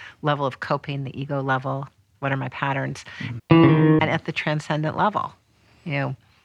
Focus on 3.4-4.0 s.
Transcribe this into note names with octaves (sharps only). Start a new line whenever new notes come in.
E3
C#3
D#3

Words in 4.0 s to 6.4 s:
and at the transcendent level. You know,